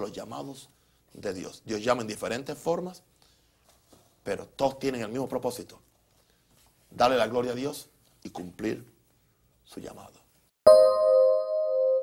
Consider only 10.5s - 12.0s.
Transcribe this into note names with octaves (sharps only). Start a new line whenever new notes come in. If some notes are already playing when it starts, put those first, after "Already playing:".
C5 D#5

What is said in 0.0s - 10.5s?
los llamados de Dios. Dios llama en diferentes formas, pero todos tienen el mismo propósito. Darle la gloria a Dios y cumplir su llamado.